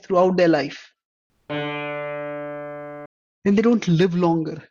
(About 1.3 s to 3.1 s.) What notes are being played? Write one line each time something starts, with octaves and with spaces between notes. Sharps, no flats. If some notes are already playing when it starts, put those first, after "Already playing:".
D3